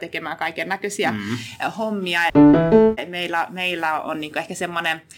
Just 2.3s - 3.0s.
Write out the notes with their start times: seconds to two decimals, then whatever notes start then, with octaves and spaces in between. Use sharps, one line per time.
2.35 D3 D4
2.53 E3 E4
2.72 A3